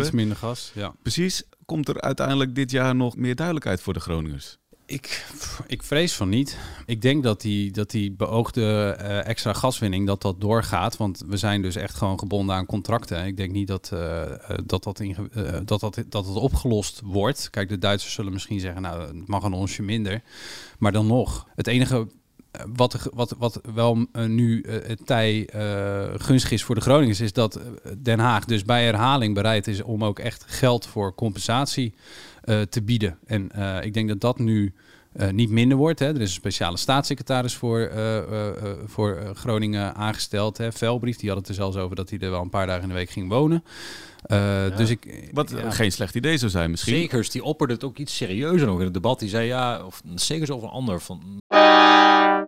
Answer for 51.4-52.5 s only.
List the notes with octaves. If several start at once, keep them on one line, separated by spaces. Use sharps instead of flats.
G3 D#4 F#4 D#5 G#5